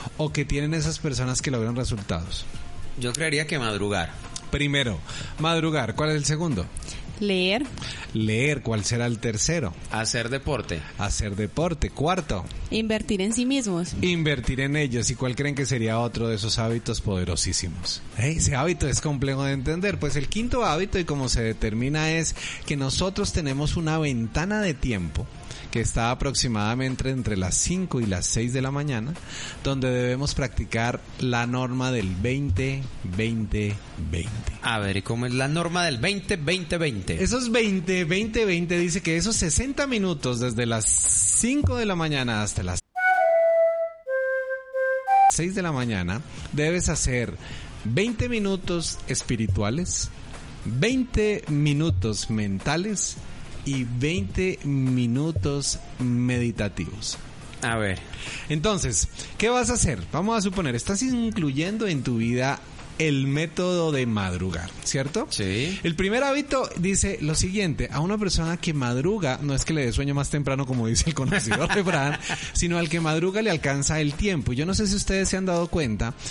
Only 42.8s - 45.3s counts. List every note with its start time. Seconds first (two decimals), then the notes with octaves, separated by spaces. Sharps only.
42.96 F#5
43.14 F#5
43.19 E5
44.07 C5
44.73 C5
45.07 G5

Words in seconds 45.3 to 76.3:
6 de la mañana debes hacer 20 minutos espirituales, 20 minutos mentales y 20 minutos meditativos. A ver. Entonces, ¿qué vas a hacer? Vamos a suponer, estás incluyendo en tu vida el método de madrugar, ¿cierto? Sí. El primer hábito dice lo siguiente, a una persona que madruga, no es que le dé sueño más temprano como dice el conocido refrán, sino al que madruga le alcanza el tiempo. Yo no sé si ustedes se han dado cuenta